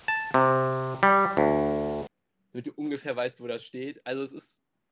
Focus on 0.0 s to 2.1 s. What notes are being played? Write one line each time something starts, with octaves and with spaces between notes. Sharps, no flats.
A5
C3
G3
D2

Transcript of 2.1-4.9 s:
damit du ungefähr weißt, wo das steht. Also es ist